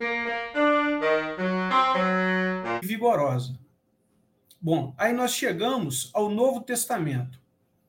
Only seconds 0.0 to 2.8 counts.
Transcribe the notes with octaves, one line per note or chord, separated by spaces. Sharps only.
A#3
A#3
D4
D#3
F#3
C4
F#3
A#2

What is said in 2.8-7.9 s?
vigorosa. Bom, aí nós chegamos ao Novo Testamento.